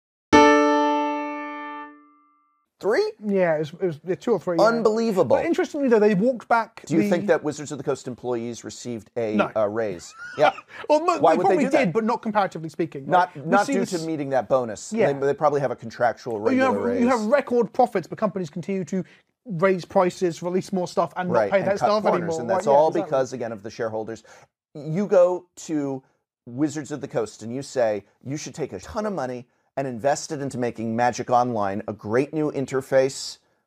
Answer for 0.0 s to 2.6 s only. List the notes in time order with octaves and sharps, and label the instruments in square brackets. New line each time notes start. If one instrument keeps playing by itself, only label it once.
[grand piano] D4 A4